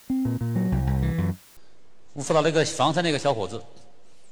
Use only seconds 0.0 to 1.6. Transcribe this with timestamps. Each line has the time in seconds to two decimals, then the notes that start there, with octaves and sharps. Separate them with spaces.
0.10 C4
0.25 A#2
0.41 A#2
0.56 F#3
0.72 C2
0.87 C2
1.02 E3
1.18 F#2